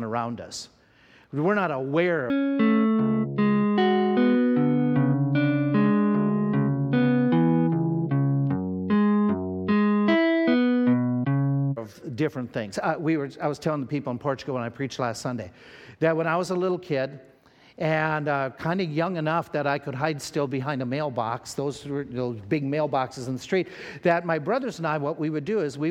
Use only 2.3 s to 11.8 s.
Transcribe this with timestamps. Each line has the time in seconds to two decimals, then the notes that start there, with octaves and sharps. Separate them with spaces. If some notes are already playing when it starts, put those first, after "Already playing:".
Already playing: C#4
2.59 A3
2.99 C#2
3.38 G#3
3.78 F#4
4.17 B3
4.56 D3
4.96 C#3
5.35 D4
5.74 G#3
6.14 D2
6.53 C#3
6.93 B3
7.32 E3
7.72 C#2
8.11 C#3
8.50 F#2
8.90 G#3
9.29 F#2
9.68 G#3
10.08 E4
10.47 B3
10.87 B2
11.26 C#3